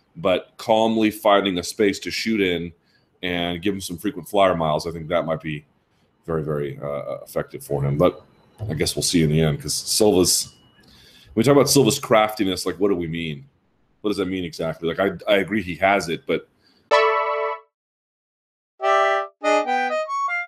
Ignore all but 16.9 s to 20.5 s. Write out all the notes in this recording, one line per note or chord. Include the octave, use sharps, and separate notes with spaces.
A4 D5 E5 B5 C#6 E6
G4 D5 E5
D4 G#4 D#5
B3 G5
D#5
C#6
F5